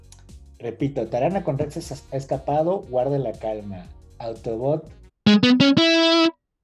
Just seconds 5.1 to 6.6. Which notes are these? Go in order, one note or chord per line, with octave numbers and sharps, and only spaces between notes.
G#3
B3
C#4
E4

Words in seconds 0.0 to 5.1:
Repito, Tyrano con Rex ha escapado, guarde la calma. Autobot